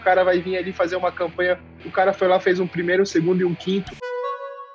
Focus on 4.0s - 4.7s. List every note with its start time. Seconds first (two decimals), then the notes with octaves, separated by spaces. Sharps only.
4.02 B4
4.23 C#5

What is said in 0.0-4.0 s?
o cara vai vir ali fazer uma campanha. O cara foi lá, fez um primeiro, um segundo e um quinto